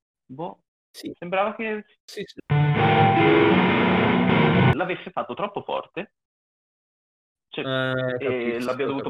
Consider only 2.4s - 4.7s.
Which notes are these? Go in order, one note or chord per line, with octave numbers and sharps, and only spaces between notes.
D3
A2 D#3 G3 F#4 A#4 G5
E4 F4 G#4
F#3 A3 B3 F4 G#4
D#3 A3 F4 F#4 A#4 C5
G2 C3 F#3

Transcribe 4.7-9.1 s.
l'avesse fatto troppo forte. Cioè, Eh, e capisco, l'abbia dovuto capisco.